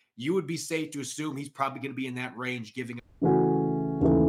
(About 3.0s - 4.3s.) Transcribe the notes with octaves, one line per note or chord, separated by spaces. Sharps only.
C#3 E3 A3 C#4 F#4
D#2 C#3 E3 A3